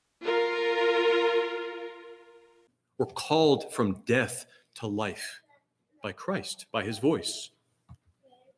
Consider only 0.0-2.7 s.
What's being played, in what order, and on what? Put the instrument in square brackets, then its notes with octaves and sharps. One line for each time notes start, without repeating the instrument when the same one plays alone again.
[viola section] F4 A#4